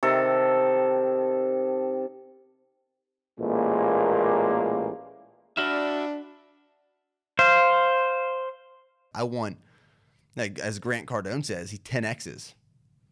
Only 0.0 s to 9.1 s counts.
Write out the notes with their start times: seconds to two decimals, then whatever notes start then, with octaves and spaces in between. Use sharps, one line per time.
0.03 C3 D#3 A4
3.39 A1 A#2 G#3 A#3
5.57 D4 F#4 D5 E5 B5 F6
7.39 C5 F5